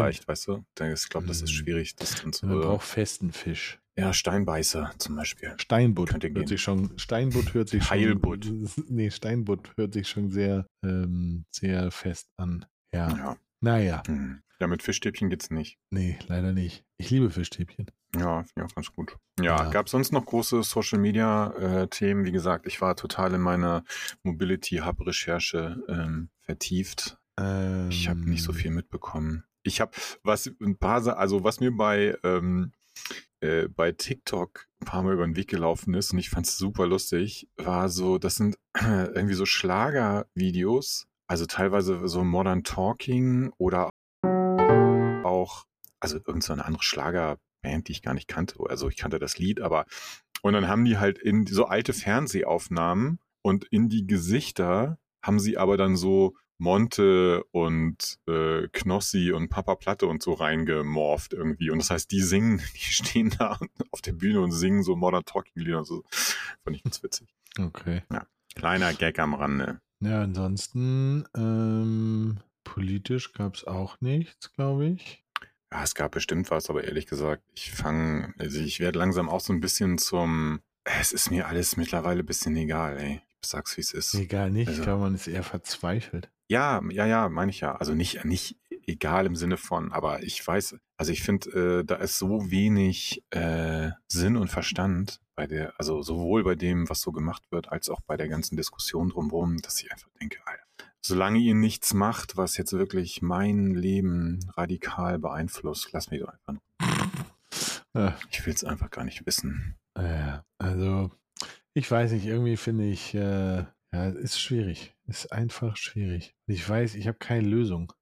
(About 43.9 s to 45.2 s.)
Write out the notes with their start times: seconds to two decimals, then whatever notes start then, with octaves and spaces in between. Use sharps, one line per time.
44.24 F#3
44.58 A4
44.69 A#2 G4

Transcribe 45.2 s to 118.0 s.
auch, also irgendeine so andere Schlagerband, die ich gar nicht kannte. Also ich kannte das Lied, aber und dann haben die halt in so alte Fernsehaufnahmen und in die Gesichter haben sie aber dann so Monte und äh, Knossi und Papa Platte und so reingemorpht irgendwie. Und das heißt, die singen, die stehen da auf der Bühne und singen so Modern Talking Lieder und so. Fand ich ganz witzig. Okay. Kleiner Gag am Rande. Ja, ansonsten, ähm, politisch gab es auch nichts, glaube ich. Ja, es gab bestimmt was, aber ehrlich gesagt, ich fange, also ich werde langsam auch so ein bisschen zum, es ist mir alles mittlerweile ein bisschen egal, ey. Sag's, wie es ist. Egal nicht, Also- ich glaube, man ist eher verzweifelt. Ja, ja, ja, meine ich ja. Also nicht, nicht egal im Sinne von, aber ich weiß, also ich finde, äh, da ist so wenig äh, Sinn und Verstand bei der, also sowohl bei dem, was so gemacht wird, als auch bei der ganzen Diskussion drumherum, dass ich einfach denke, Alter, solange ihr nichts macht, was jetzt wirklich mein Leben radikal beeinflusst, lass mich doch einfach. Ja, Ich will es einfach gar nicht wissen. also, ich weiß nicht, irgendwie finde ich, äh, ja, ist schwierig. Ist einfach schwierig. Ich weiß, ich habe keine Lösung.